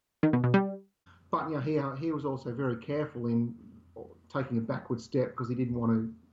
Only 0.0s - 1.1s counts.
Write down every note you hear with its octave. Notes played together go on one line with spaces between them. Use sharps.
D#3
B2
B2
G3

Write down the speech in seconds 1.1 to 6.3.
But you know, he, he was also very careful in taking a backward step because he didn't want to